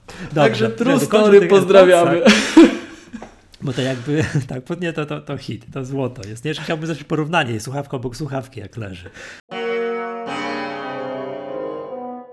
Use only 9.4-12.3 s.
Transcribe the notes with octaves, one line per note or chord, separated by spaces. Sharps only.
F#3 A#3
G2 C#3 C4
C3
G#1 E2 C5
B3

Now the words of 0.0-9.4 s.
Dobrze. Także true story pozdrawiamy. Bo to jakby, tak, nie, to, to, to hit, to złoto jest. Nie, chciałbym zrobić porównanie, słuchawka obok słuchawki, jak leży.